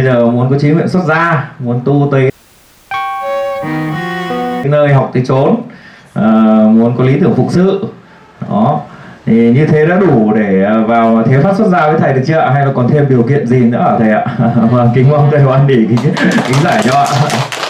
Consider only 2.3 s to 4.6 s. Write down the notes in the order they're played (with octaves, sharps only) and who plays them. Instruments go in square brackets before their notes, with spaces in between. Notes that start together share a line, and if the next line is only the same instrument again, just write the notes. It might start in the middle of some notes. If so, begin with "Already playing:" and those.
[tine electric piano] G5 C#6
[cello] C#5
D#3 B3
F3 F#4
[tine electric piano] B3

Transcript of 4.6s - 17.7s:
nơi học tới chốn à, muốn có lý tưởng phục sự. Đó. Thì như thế đã đủ để ờ, vào thế pháp xuất gia với thầy được chưa ạ? Hay là còn thêm điều kiện gì nữa hả thầy ạ? Vâng kính mong thầy hoan hỉ kính, kính giải cho ạ